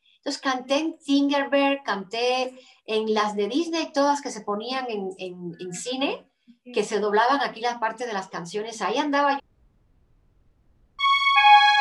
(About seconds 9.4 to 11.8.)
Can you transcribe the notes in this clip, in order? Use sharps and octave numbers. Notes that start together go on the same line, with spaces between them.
C#6
G#5